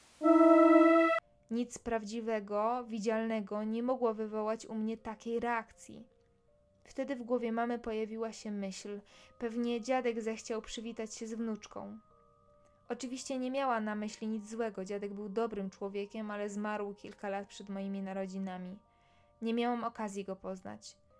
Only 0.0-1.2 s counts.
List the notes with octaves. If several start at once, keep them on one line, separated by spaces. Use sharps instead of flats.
D#4 E4 E5